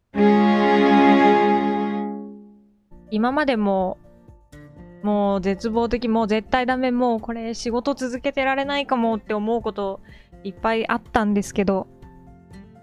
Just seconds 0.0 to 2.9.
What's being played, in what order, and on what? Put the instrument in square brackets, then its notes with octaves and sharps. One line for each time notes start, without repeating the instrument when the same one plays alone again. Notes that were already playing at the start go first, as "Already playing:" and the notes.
[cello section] G#3 C#4 F4 G#4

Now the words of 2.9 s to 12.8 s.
今までも、もう絶望的、もう絶対ダメ、もうこれ仕事続けてられないかもって思うこといっぱいあったんですけど、